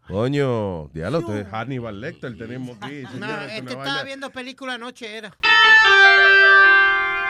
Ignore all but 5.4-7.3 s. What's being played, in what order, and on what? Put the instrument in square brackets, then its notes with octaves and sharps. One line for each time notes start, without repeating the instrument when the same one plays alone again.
[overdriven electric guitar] A4 [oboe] A#5
[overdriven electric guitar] A4 [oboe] A5
[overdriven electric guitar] G4 [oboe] G5
[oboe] F5
D5
E5
D5
F4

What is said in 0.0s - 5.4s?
Coño, diablo, este es Hannibal Lecter tenemos aquí. No, este estaba viendo película anoche, era.